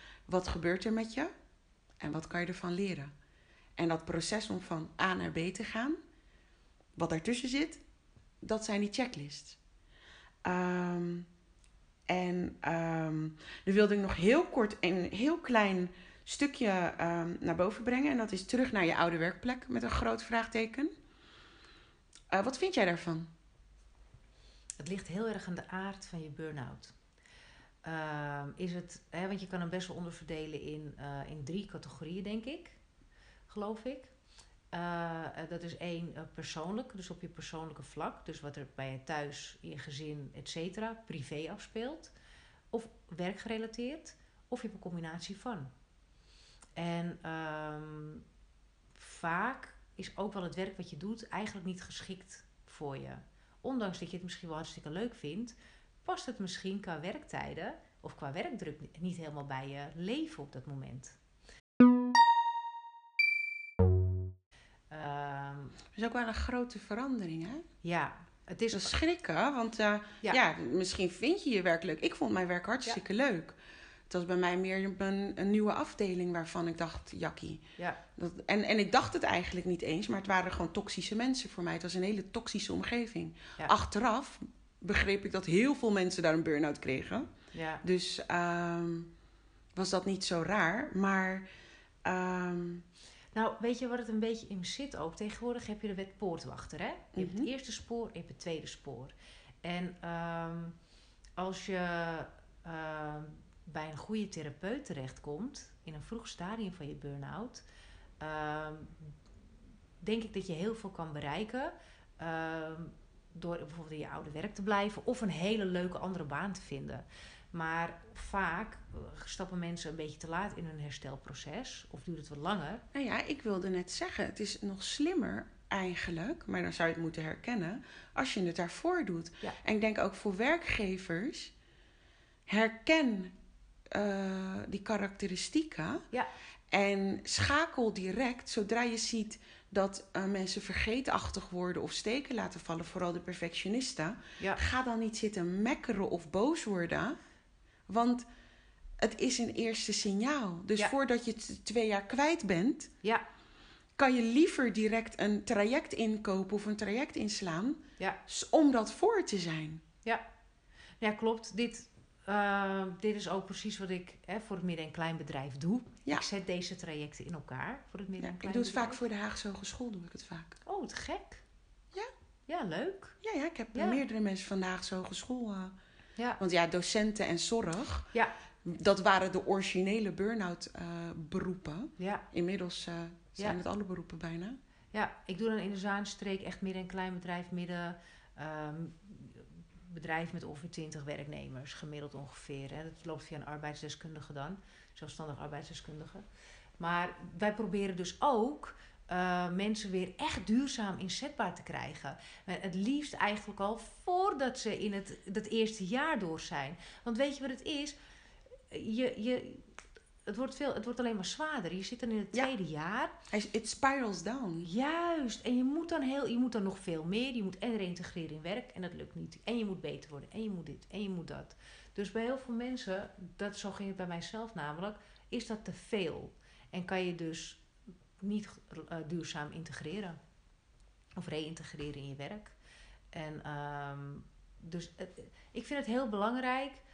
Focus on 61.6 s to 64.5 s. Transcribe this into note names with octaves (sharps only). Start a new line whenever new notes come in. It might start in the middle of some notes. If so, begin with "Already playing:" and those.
B3
A#5
D7
F#2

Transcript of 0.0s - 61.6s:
Wat gebeurt er met je en wat kan je ervan leren? En dat proces om van A naar B te gaan, wat daartussen zit, dat zijn die checklists. Ehm, en ehm dan wilde ik nog heel kort een heel klein stukje ehm, naar boven brengen. En dat is terug naar je oude werkplek met een groot vraagteken. Uh, wat vind jij daarvan? Het ligt heel erg aan de aard van je burn-out. Uh, is het, hè, want je kan hem best wel onderverdelen in, uh, in drie categorieën, denk ik. Geloof ik. Uh, dat is één persoonlijk, dus op je persoonlijke vlak. Dus wat er bij je thuis, in je gezin, et cetera, privé afspeelt. Of werkgerelateerd. Of je hebt een combinatie van. En um, vaak is ook wel het werk wat je doet eigenlijk niet geschikt voor je. Ondanks dat je het misschien wel hartstikke leuk vindt, past het misschien qua werktijden of qua werkdruk niet helemaal bij je leven op dat moment.